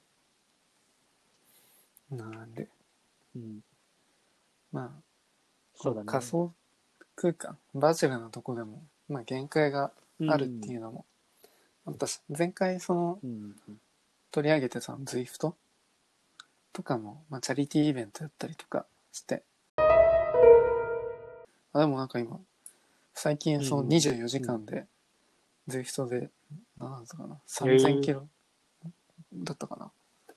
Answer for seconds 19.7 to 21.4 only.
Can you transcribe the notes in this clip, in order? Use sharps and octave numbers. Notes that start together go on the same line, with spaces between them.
D#5
E5
B4
A#4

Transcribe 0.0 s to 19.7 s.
なんで、うん。まあ、そうだね。仮想空間、バーチャルなとこでも、まあ限界があるっていうのも、私、前回そのうん。うん。取り上げてた ZWIFT とかも、まあチャリティーイベントやったりとかして、